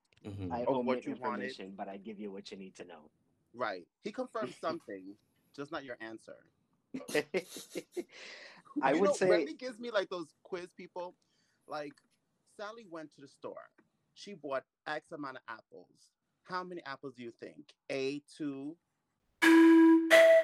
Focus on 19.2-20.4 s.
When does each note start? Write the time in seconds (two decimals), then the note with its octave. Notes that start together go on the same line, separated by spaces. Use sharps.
19.43 E4
20.11 E5